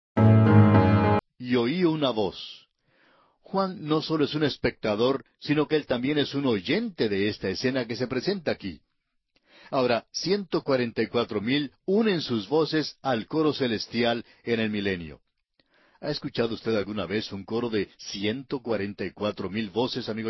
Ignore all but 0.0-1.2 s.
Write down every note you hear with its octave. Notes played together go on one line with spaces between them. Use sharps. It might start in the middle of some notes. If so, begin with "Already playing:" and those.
F#2 A2
G#2 D#3 G#3
F#2
G#3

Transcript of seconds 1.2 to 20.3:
Y oí una voz. Juan no solo es un espectador, sino que él también es un oyente de esta escena que se presenta aquí. Ahora, ciento cuarenta y cuatro mil unen sus voces al coro celestial en el milenio. ¿Ha escuchado usted alguna vez un coro de ciento cuarenta y cuatro mil voces, amigo